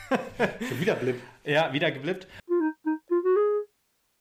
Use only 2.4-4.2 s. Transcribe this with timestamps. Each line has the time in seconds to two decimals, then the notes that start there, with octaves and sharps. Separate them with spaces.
2.50 F4
2.61 D#4
2.86 D#4
3.11 F4
3.24 F#4
3.36 G#4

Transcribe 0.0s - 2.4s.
Schon wieder Blip. Ja, wieder geblippt.